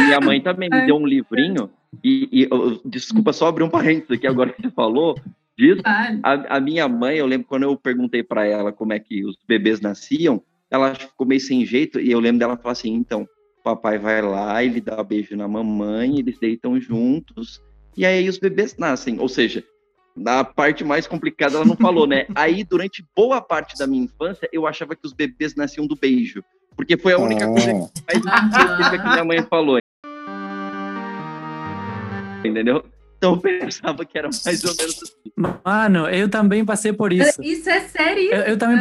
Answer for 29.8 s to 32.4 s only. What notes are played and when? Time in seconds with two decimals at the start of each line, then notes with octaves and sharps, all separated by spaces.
30.04 D4
30.27 G3
30.50 D4
30.73 G3
30.96 A#3
31.19 D#3
31.42 A#3
31.65 G2
31.88 A2
32.12 G3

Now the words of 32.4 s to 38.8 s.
entendeu? Então eu pensava que era mais ou menos assim. Mano, eu também passei por isso. Isso é sério? Eu, eu também